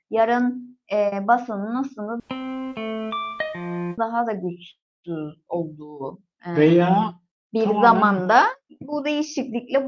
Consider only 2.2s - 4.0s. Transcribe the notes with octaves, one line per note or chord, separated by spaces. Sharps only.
C4
A3
D6
D#5
F3